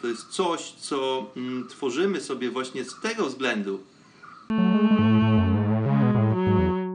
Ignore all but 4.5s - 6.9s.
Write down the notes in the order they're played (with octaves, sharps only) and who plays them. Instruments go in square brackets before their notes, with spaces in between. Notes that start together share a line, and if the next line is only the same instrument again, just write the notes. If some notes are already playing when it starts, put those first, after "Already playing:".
Already playing: [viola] A3
[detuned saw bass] F#3
G#3
G#3
G#2
A2
A2
F#2
G#2
A2
[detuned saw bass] C#3 [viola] G#3
[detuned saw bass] B2
B2
A2
[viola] F#3
[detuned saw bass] G#2
E2